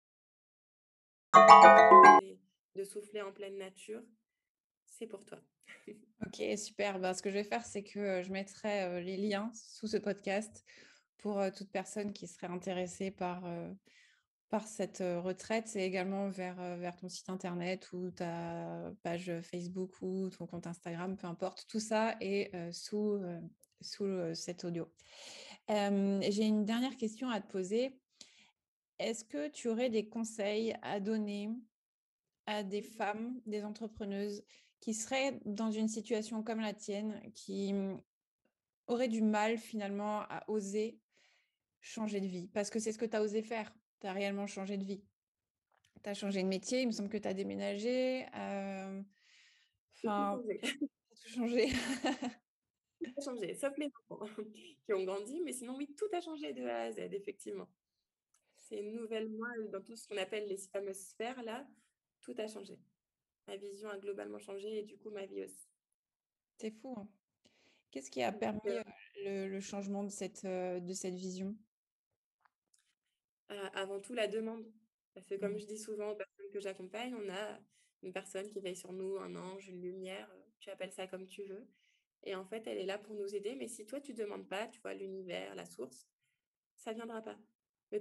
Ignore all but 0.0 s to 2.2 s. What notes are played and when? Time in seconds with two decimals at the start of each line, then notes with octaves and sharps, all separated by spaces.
1.34 A4 E5 F#5 C#6 D#6 E6
1.48 F5 G5 G#5 B5 C#6 D#6
1.62 A4 C5 E5 G5 G#5
1.77 E5 F5
1.91 F#4
2.03 D4 G4 F#5 G#5 C6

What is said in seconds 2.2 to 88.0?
et de souffler en pleine nature, c'est pour toi. ok, super. Ben, ce que je vais faire, c'est que euh, je mettrai euh, les liens sous ce podcast pour euh, toute personne qui serait intéressée par, par cette retraite et également vers, vers ton site internet ou ta page Facebook ou ton compte Instagram, peu importe. Tout ça est sous, sous cet audio. J'ai une dernière question à te poser. Est-ce que tu aurais des conseils à donner à des femmes, des entrepreneuses qui seraient dans une situation comme la tienne, qui mmh, auraient du mal finalement à oser changer de vie? Parce que c'est ce que tu as osé faire, tu as réellement changé de vie. Tu as changé de métier, il me semble que tu as déménagé. Enfin, tout changé. tout a changé, sauf les enfants qui ont grandi, mais sinon, oui, tout a changé de A à Z, effectivement c'est une nouvelle moi dans tout ce qu'on appelle les fameuses sphères là, tout a changé. Ma vision a globalement changé et du coup ma vie aussi. C'est fou. Hein. Qu'est-ce qui a permis euh, le, changement de cette, euh, de cette vision? Euh, Avant tout la demande. Parce que comme mmh. je dis souvent aux personnes que j'accompagne, on a une personne qui veille sur nous, un ange, une lumière, tu appelles ça comme tu veux. Et en fait, elle est là pour nous aider. Mais si toi, tu ne demandes pas, tu vois, l'univers, la source, ça ne viendra pas. Mais